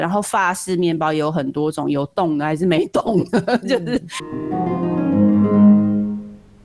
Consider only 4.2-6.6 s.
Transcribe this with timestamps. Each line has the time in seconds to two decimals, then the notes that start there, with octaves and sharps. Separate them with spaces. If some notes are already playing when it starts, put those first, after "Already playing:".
Already playing: D#3 F4
4.32 C3
4.51 F2 F#4
4.66 F4
4.72 F2
4.83 D#4
4.92 D#3
4.97 C#4
5.12 G#2 C4
5.28 G#2 A#3
5.44 G#3
5.53 D#3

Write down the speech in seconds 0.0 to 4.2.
然后法式面包有很多种，有冻的还是没冻的， 就是